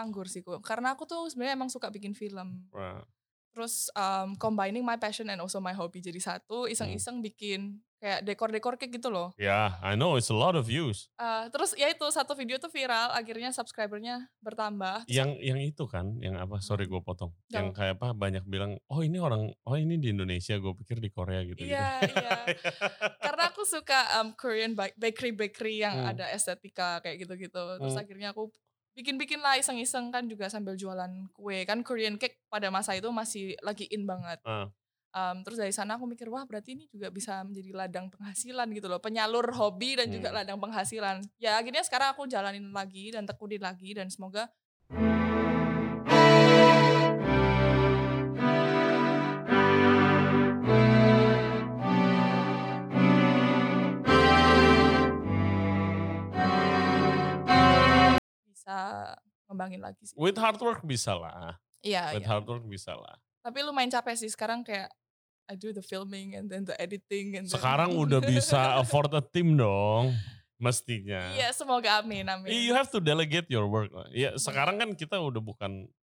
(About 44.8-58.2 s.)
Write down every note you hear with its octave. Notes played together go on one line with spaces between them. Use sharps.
E2 C3 E3 A3
D3 A3 E4 B4
C2 C3 G3 D4
D3 G3 B3 E4
G2 D3 G3 B3
B1 B2 A3 E4
C3 F#3 B3 D4 G4
C3 F#3 B3 D4
E2 D3 A3 C4 G4
G1 G2 E3
F#2 D3 G3 C4 F#4
E2 C3 F#3 C4 F#4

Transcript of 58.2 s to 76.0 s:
bisa ngembangin lagi sih. With hard work bisa lah. Iya. With iya. hard work bisa lah. Tapi lumayan capek sih sekarang kayak I do the filming and then the editing and then- Sekarang udah bisa afford a team dong. Mestinya. Iya, semoga amin amin. You have to delegate your work. Ya sekarang kan kita udah bukan